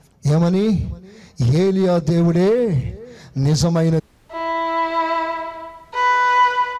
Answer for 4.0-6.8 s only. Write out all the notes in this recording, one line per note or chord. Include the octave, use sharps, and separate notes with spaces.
E4
B4